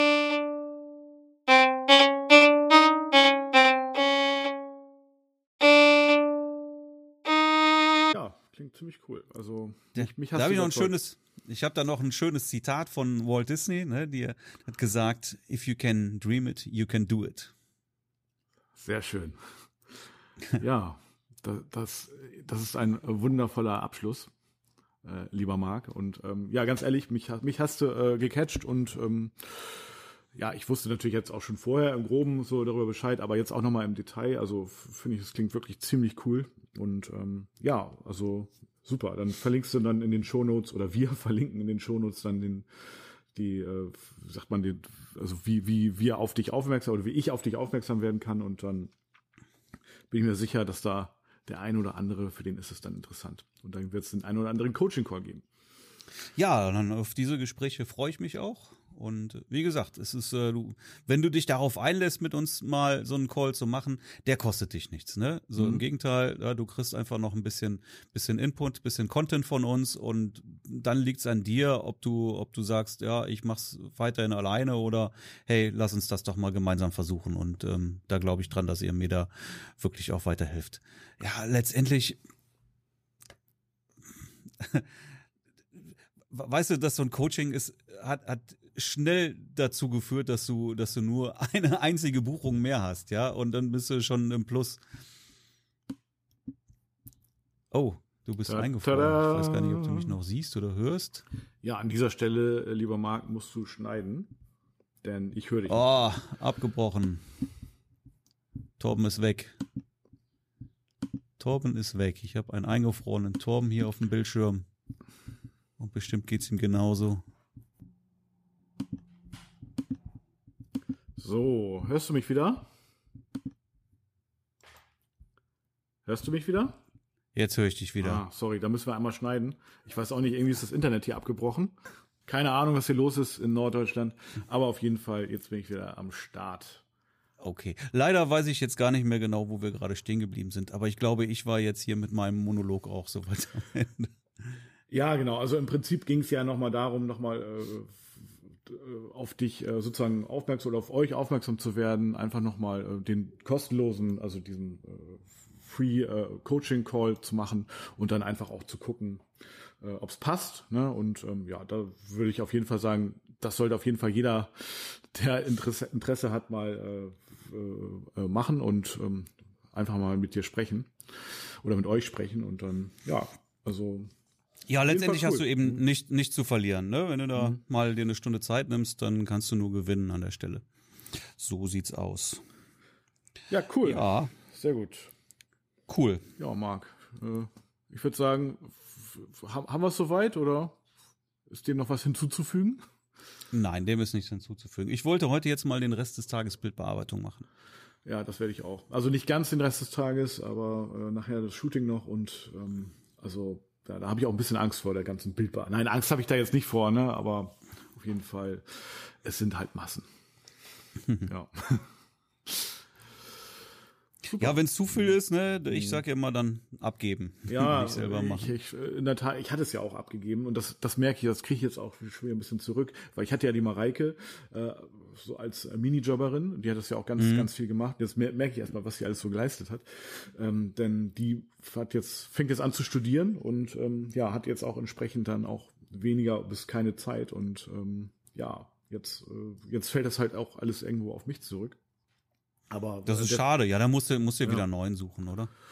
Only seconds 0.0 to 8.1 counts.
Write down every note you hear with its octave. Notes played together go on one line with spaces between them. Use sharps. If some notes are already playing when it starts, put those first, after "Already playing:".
Already playing: D4
C4
C#4
D4
D#4
C#4
C4
C#4
D4
D#4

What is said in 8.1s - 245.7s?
ja. klingt ziemlich cool. Also mich, mich hast da habe ich noch ein schönes, ich habe da noch ein schönes Zitat von Walt Disney, ne, die hat gesagt, if you can dream it, you can do it. Sehr schön. ja, das, das, das ist ein wundervoller Abschluss, äh, lieber Marc. Und ähm, ja, ganz ehrlich, mich, mich hast du äh, gecatcht und ähm, ja, ich wusste natürlich jetzt auch schon vorher im Groben so darüber Bescheid, aber jetzt auch nochmal im Detail. Also finde ich, es klingt wirklich ziemlich cool. Und ähm, ja, also super. Dann verlinkst du dann in den Shownotes oder wir verlinken in den Shownotes dann den die, äh, sagt man, die, also wie, wie wir auf dich aufmerksam oder wie ich auf dich aufmerksam werden kann und dann bin ich mir sicher, dass da der ein oder andere, für den ist es dann interessant. Und dann wird es den ein oder anderen Coaching-Call geben. Ja, dann auf diese Gespräche freue ich mich auch. Und wie gesagt, es ist, äh, du, wenn du dich darauf einlässt, mit uns mal so einen Call zu machen, der kostet dich nichts, ne? So mhm. im Gegenteil, ja, du kriegst einfach noch ein bisschen, bisschen Input, bisschen Content von uns und dann liegt's an dir, ob du, ob du sagst, ja, ich mach's weiterhin alleine oder hey, lass uns das doch mal gemeinsam versuchen. Und ähm, da glaube ich dran, dass ihr mir da wirklich auch weiterhilft. Ja, letztendlich weißt du, dass so ein Coaching ist, hat, hat schnell dazu geführt, dass du, dass du nur eine einzige Buchung mehr hast, ja, und dann bist du schon im Plus. Oh, du bist Ta eingefroren. Ich weiß gar nicht, ob du mich noch siehst oder hörst. Ja, an dieser Stelle, äh, lieber Marc, musst du schneiden, denn ich höre dich. Oh, abgebrochen. Torben ist weg. Torben ist weg. Ich habe einen eingefrorenen Torben hier auf dem Bildschirm. Und bestimmt geht's ihm genauso. So, hörst du mich wieder? Hörst du mich wieder? Jetzt höre ich dich wieder. Ah, sorry, da müssen wir einmal schneiden. Ich weiß auch nicht, irgendwie ist das Internet hier abgebrochen. Keine Ahnung, was hier los ist in Norddeutschland. Aber auf jeden Fall, jetzt bin ich wieder am Start. Okay. Leider weiß ich jetzt gar nicht mehr genau, wo wir gerade stehen geblieben sind. Aber ich glaube, ich war jetzt hier mit meinem Monolog auch so weit am Ende. Ja, genau. Also im Prinzip ging es ja nochmal darum, nochmal äh, auf dich äh, sozusagen aufmerksam oder auf euch aufmerksam zu werden, einfach nochmal äh, den kostenlosen, also diesen äh, Free äh, Coaching Call zu machen und dann einfach auch zu gucken, äh, ob es passt. Ne? Und ähm, ja, da würde ich auf jeden Fall sagen, das sollte auf jeden Fall jeder, der Interesse, Interesse hat, mal äh, äh, äh machen und ähm, einfach mal mit dir sprechen oder mit euch sprechen und dann ja, also ja, letztendlich hast du eben nicht, nicht zu verlieren. Ne? Wenn du da mhm. mal dir eine Stunde Zeit nimmst, dann kannst du nur gewinnen an der Stelle. So sieht's aus. Ja, cool. Ja. Sehr gut. Cool. Ja, Marc. Äh, ich würde sagen, haben wir es soweit oder ist dem noch was hinzuzufügen? Nein, dem ist nichts hinzuzufügen. Ich wollte heute jetzt mal den Rest des Tages Bildbearbeitung machen. Ja, das werde ich auch. Also nicht ganz den Rest des Tages, aber äh, nachher das Shooting noch und ähm, also ja, da habe ich auch ein bisschen Angst vor der ganzen Bildbar. Nein, Angst habe ich da jetzt nicht vor, ne? Aber auf jeden Fall, es sind halt Massen. ja. Super. Ja, wenn es zu viel ist, ne, ich sag ja immer dann abgeben. Ja, ich selber machen. Ich, ich, in der Tat, ich hatte es ja auch abgegeben und das, das merke ich, das kriege ich jetzt auch schon wieder ein bisschen zurück, weil ich hatte ja die Mareike äh, so als Minijobberin, die hat das ja auch ganz, mhm. ganz viel gemacht. Jetzt merke ich erstmal, was sie alles so geleistet hat. Ähm, denn die hat jetzt, fängt jetzt an zu studieren und ähm, ja, hat jetzt auch entsprechend dann auch weniger bis keine Zeit und ähm, ja, jetzt, äh, jetzt fällt das halt auch alles irgendwo auf mich zurück. Aber das ist schade. Ja, da musst du musst du ja. wieder neuen suchen, oder?